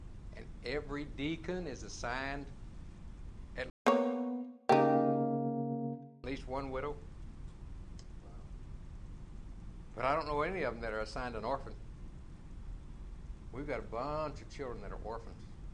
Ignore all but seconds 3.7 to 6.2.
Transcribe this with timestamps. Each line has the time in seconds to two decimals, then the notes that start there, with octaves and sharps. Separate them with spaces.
3.86 A#3 B3 C#5
4.69 C#3 A#3 D#4 G4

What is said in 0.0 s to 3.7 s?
And every deacon is assigned at